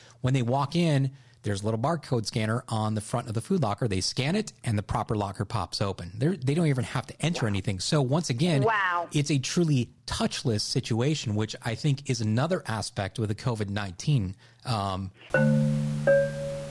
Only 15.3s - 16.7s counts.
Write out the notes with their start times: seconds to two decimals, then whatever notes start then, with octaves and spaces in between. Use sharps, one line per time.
15.34 D3 A3 C5
16.07 C#5